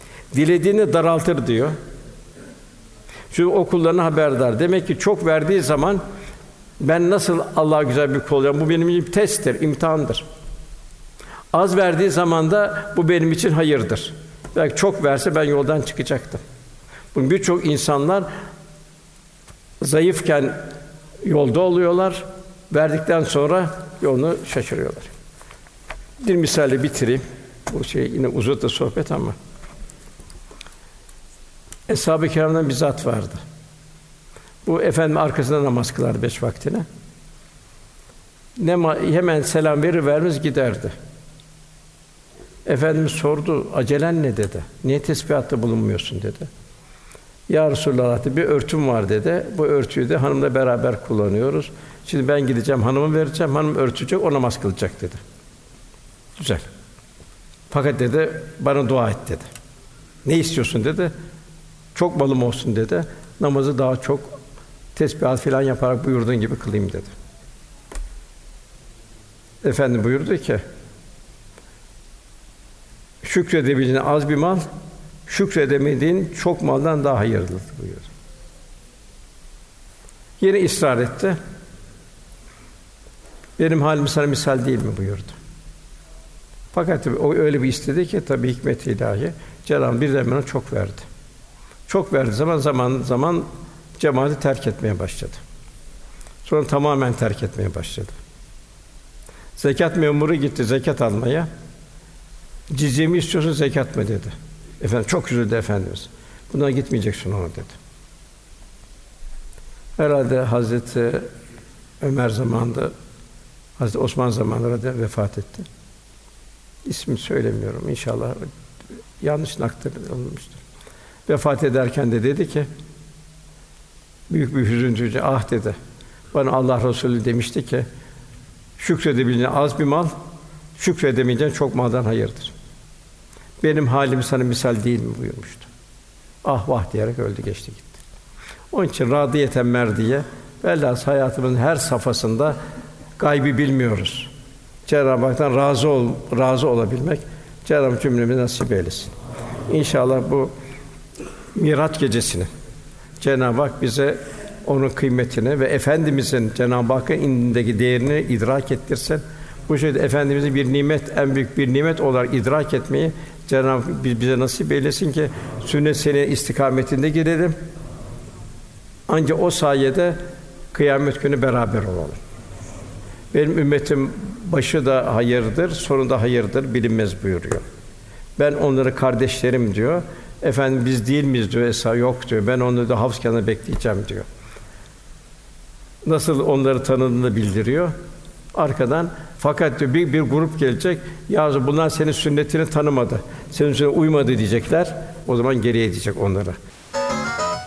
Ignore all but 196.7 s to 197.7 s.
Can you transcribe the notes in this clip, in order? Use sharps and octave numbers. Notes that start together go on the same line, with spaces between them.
B3 A#4 C#5 A5
D2 C4 G#5 D#6
A#3 F#4 F5
F2 D#4 B4 D#5 E5
F#5